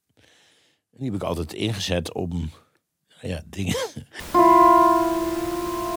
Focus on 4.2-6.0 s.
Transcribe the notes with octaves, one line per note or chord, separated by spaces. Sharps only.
E4 F4